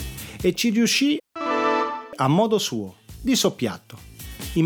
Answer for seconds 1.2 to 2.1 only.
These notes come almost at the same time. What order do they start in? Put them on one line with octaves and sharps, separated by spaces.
E4 D4 B3 A4